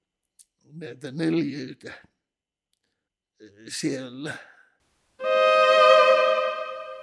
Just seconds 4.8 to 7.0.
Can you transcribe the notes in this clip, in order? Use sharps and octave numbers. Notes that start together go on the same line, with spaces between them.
C5 D#5